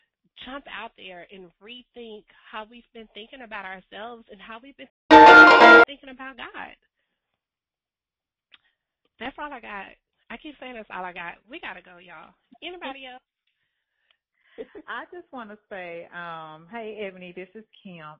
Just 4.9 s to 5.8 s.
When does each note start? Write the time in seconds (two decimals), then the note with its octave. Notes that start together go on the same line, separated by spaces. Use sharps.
5.11 D#4 A#4 A5
5.26 F4 F#4 A#4 F5
5.47 A#4 C6
5.61 A#3 E4 F5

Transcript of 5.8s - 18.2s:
thinking about God. That's all I got. I keep saying that's all I got. We gotta go, y'all. Anybody else? I just want to say, um, hey Ebony, this is Kim.